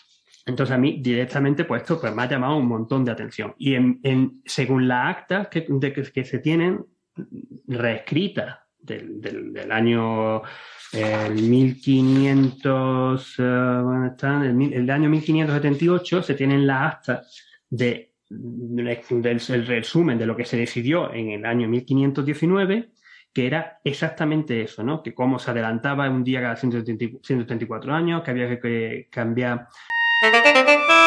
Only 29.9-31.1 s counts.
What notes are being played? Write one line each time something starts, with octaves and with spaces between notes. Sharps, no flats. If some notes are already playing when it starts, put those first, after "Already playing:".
Already playing: A#5
A3
A#3
D4
C4
D4 D6
E4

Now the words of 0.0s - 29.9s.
Entonces a mí directamente pues esto pues, me ha llamado un montón de atención. Y en, en- según las actas que, de que, que se tienen reescritas del, del- del año eh, 1500, eh, bueno, están, el, el año 1578 se tienen las actas de, el resumen de lo que se decidió en el año 1519 que era exactamente eso, ¿no? Que cómo se adelantaba un día cada 170 174 años, que había que, cambiar,